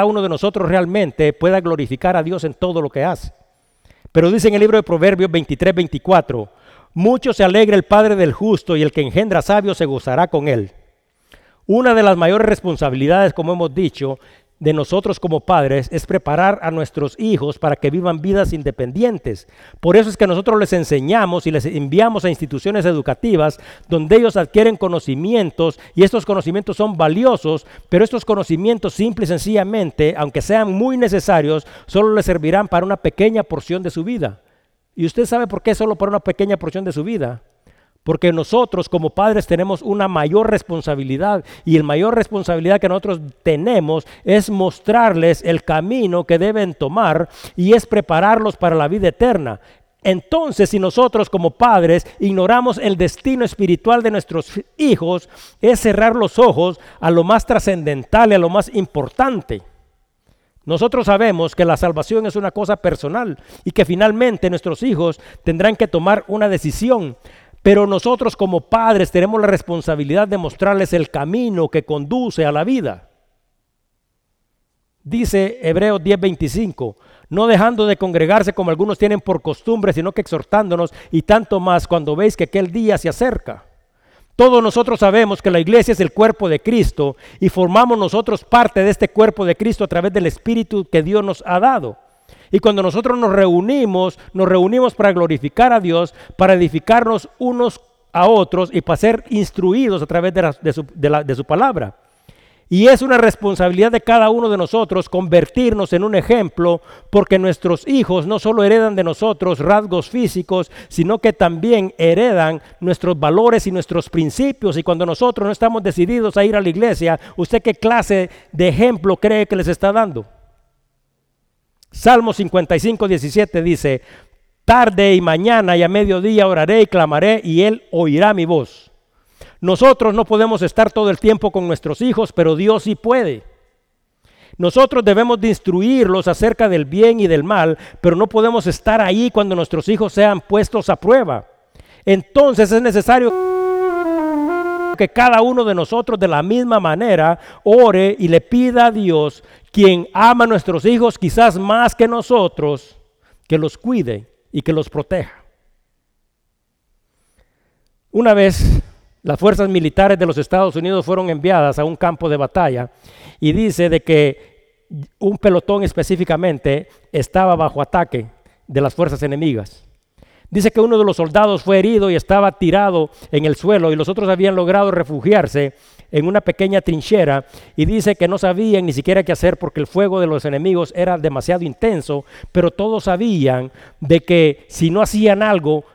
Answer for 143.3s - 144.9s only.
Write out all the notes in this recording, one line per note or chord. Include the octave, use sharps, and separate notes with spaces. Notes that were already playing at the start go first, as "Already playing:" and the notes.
Already playing: F#4
F4
E4
D#4
D4
F4
F4
F4